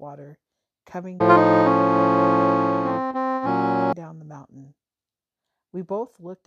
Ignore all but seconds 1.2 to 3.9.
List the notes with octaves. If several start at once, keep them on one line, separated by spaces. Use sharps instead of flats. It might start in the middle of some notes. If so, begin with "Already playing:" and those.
Already playing: A2 F3
F4
D#4
C#4
C4
C4
A#2 F#3 C#4